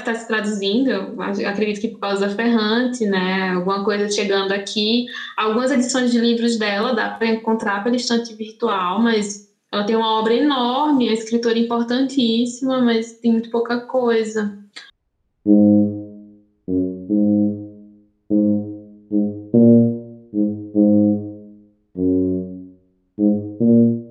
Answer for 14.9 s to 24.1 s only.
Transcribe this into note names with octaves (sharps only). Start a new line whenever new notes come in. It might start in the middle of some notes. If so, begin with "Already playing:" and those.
G#2
F#2
G#2
G#2
G#2
A#2
G#2
G#2
F#2
G#2
A#2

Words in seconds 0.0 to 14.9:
está se traduzindo, acredito que por causa da Ferrante, né? Alguma coisa chegando aqui. Algumas edições de livros dela dá para encontrar pela estante virtual, mas ela tem uma obra enorme, é escritora importantíssima, mas tem muito pouca coisa.